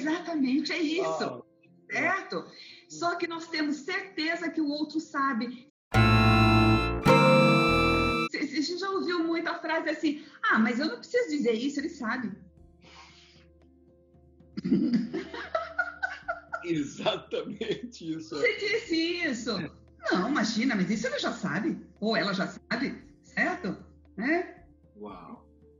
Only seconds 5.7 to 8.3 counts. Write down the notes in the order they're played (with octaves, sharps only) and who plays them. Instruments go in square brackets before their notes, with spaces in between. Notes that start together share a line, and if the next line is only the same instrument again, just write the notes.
[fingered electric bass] A#1 [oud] A2 [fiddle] F4 E6
[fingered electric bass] D3 G3 C4 [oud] E3 A#3 C5 [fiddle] D6 E6
[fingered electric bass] E1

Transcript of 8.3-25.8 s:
A gente já ouviu muito a frase assim: ah, mas eu não preciso dizer isso, ele sabe. Exatamente isso. Você disse isso. Não, imagina, mas isso ele já sabe. Ou ela já sabe, certo? Né? Uau.